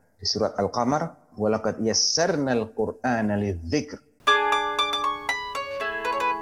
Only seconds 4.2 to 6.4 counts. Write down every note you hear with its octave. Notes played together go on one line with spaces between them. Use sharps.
D4 G#4 D6
D6
D6
D6
C#6
B5
C#5
A3 E4 G#4
B4
C#5
B4